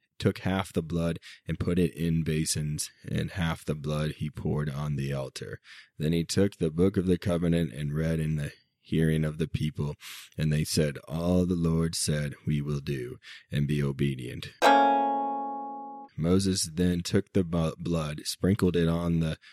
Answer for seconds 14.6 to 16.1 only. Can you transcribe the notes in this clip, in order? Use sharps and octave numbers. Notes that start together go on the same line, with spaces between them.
F3 A3 A#3 C#4